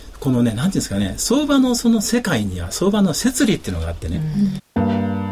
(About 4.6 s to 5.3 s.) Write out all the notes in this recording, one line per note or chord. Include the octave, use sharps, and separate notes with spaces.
G2 A#3